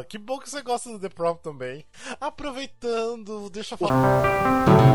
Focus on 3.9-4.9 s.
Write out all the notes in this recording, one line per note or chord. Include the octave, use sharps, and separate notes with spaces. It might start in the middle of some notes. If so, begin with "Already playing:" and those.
Already playing: C3
G3
G4
C4
A2 D3 F#3
C3